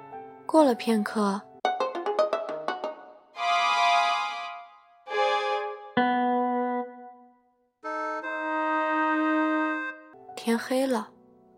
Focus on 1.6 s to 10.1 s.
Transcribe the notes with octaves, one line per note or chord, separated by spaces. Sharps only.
F#5
C5
F4
G#4
D#5
E5
D#3
F#4
D#4
F5 G#5 B5 C6 D6 D#6
G#4 C5 D5 G#5
B3
D#4 A4
D#4 C5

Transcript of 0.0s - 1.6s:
过了片刻，